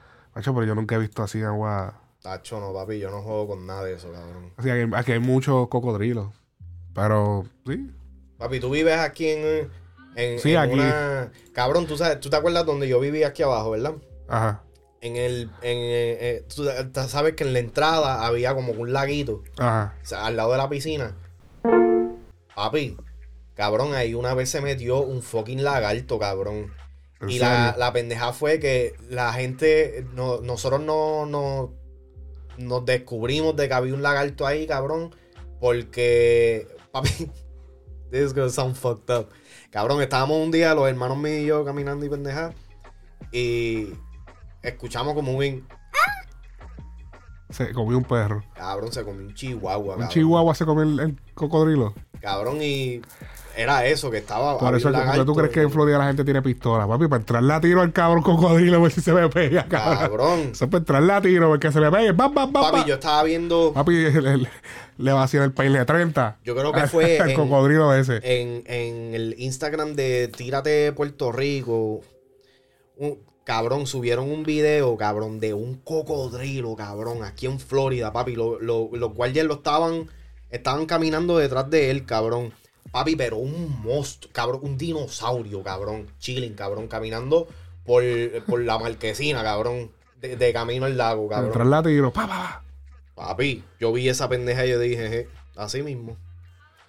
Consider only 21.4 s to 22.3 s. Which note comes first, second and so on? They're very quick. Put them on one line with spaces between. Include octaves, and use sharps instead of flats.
A#3 A4 F4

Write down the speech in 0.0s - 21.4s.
Macho, pero yo nunca he visto así agua. Tacho, no, papi. Yo no juego con nada de eso, cabrón. Así que aquí, hay muchos cocodrilos. Pero, sí. Papi, tú vives aquí en. en Sí, en aquí. una- Cabrón, ¿tú, sabes, tú te acuerdas donde yo vivía aquí abajo, ¿verdad? Ajá. En el. En, eh, eh, tú sabes que en la entrada había como un laguito. Ajá. O sea, al lado de la piscina.